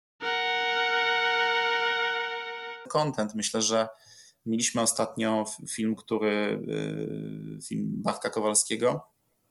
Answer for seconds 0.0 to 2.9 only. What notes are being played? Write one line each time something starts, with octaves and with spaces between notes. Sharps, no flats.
A#4 F#5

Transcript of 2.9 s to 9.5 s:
content. Myślę, że mieliśmy ostatnio film, który, e, film Bartka Kowalskiego,